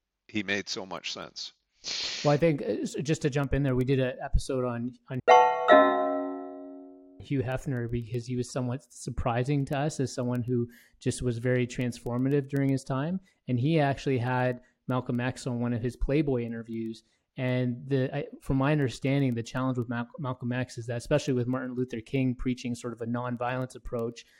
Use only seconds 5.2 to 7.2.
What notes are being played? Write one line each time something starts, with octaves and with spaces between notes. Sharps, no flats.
B4 E5 F#5 A5 C#6
C#4 F#4 D#5 F5 E6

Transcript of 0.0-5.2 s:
he made so much sense. Well, I think uh, just to jump in there, we did an episode on on